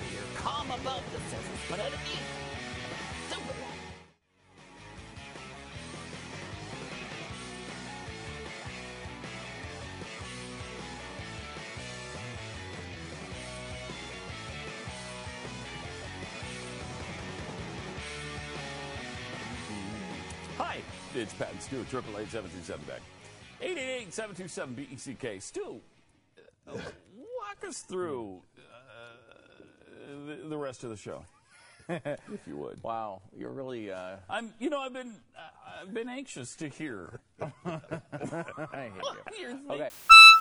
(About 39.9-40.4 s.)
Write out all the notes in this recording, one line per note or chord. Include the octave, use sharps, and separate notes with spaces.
E6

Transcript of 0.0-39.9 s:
You're calm above the surface, but underneath, It's Pat and Stu, triple eight seven two seven back. 888-727 BECK. Stu, uh, walk us through uh, the, the rest of the show, if you would. Wow, you're really. Uh, I'm, you know, I've been, uh, I've been anxious to hear I hate what you. you're Okay.